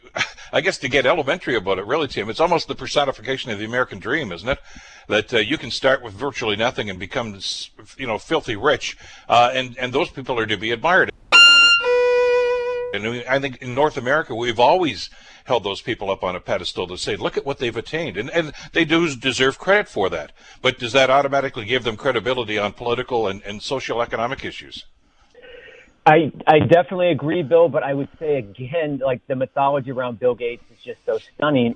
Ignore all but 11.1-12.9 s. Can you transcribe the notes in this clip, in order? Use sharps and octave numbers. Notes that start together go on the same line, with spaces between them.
F6
B4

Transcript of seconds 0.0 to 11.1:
I guess to get elementary about it, really, Tim, it's almost the personification of the American dream, isn't it? That uh, you can start with virtually nothing and become, you know, filthy rich, uh, and and those people are to be admired.